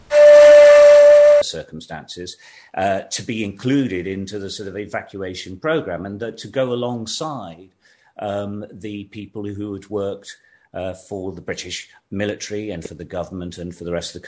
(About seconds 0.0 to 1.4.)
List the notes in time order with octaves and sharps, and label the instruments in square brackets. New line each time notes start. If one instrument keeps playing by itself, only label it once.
[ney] D5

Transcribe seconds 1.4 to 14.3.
circumstances, uh, to be included into the sort of evacuation program and to go alongside um, the people who had worked uh, for the British military and for the government and for the rest of the